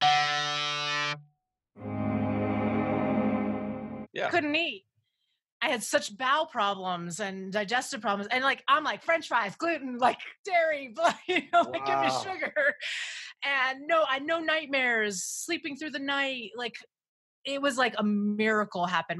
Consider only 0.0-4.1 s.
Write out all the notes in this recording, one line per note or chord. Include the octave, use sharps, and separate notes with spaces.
D3 F#5
D2 G#2 G#3 C4